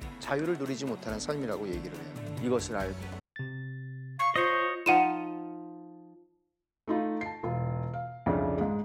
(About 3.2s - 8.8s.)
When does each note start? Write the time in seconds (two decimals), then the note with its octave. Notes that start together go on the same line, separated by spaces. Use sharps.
3.36 C3 A6
4.19 F5 C#6 C7
4.36 F4 C5 C#5 D#5
4.86 F3 D#4 F4 F#5 D#7 E7
6.87 A3 D#4 F4
7.21 A5 C7
7.43 E1 F4
7.94 F5
8.26 C2 F2 C#3 F3 C#4 D4
8.58 G#2 G#3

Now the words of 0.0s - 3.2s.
자유를 누리지 못하는 삶이라고 얘기를 해요. 이것을 알고